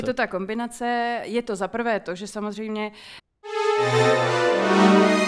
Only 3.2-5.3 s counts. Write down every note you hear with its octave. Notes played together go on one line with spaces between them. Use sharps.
G#4 A4
B2 C4 A4 D#5 A6 A#6
F4 B4 D5 A5
G3 A3 D#4 F#4
D#5 D#6 C7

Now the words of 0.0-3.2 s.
Je to ta kombinace, je to za prvé to, že samozřejmě